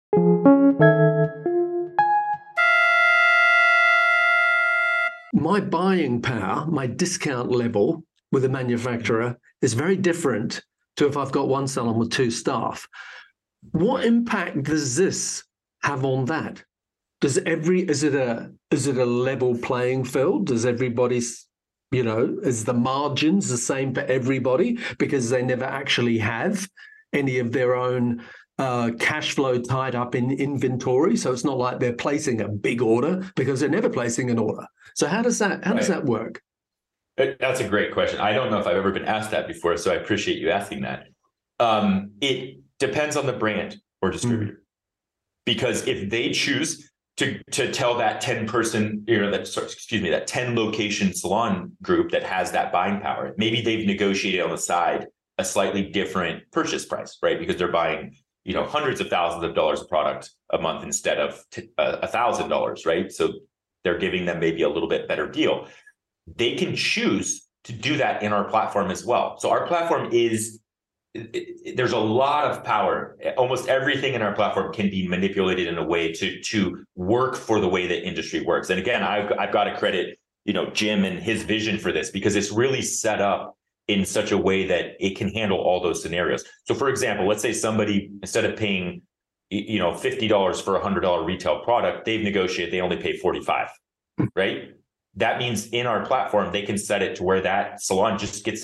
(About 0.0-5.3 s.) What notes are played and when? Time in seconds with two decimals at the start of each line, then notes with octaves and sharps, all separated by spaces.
0.13 F3 G#4
0.46 C#4
0.79 D#3 A4 E5 G#6
1.46 F4
1.99 G#5
2.57 E5 F5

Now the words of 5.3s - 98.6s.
my buying power, my discount level with a manufacturer is very different to if I've got one salon with two staff. What impact does this have on that? Does every is it a is it a level playing field? Does everybody's you know is the margins the same for everybody because they never actually have any of their own uh, cash flow tied up in inventory. So it's not like they're placing a big order because they're never placing an order. So how does that how right. does that work? That's a great question. I don't know if I've ever been asked that before, so I appreciate you asking that. Um, it depends on the brand or distributor, mm. because if they choose to to tell that ten person, you know, that excuse me, that ten location salon group that has that buying power, maybe they've negotiated on the side a slightly different purchase price, right? Because they're buying you know hundreds of thousands of dollars of product a month instead of uh, a thousand dollars right so they're giving them maybe a little bit better deal they can choose to do that in our platform as well so our platform is there's a lot of power almost everything in our platform can be manipulated in a way to to work for the way that industry works and again i've, I've got to credit you know jim and his vision for this because it's really set up in such a way that it can handle all those scenarios. So for example, let's say somebody instead of paying you know $50 for a $100 retail product, they've negotiated they only pay 45, right? That means in our platform they can set it to where that salon just gets